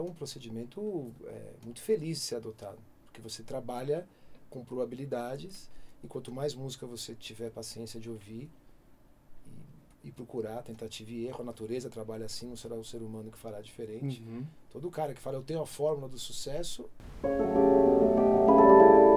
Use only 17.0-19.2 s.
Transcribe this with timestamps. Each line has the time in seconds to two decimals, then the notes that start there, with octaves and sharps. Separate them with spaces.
17.24 C#3 C#5
17.39 F#3 A3 A4
17.55 C#3 G4
17.70 F#3 A3
17.86 B2
18.01 F#3 A3
18.17 B2 G4
18.33 F#3 A3
18.48 C#3 B4
18.58 A4
18.63 G3
18.69 G4
18.79 C#3 E4
18.94 G3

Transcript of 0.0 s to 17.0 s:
um procedimento é, muito feliz de ser adotado, porque você trabalha com probabilidades e quanto mais música você tiver paciência de ouvir e, procurar, tentativa e erro, a natureza trabalha assim, não será o ser humano que fará diferente. Uhum. Todo cara que fala eu tenho a fórmula do sucesso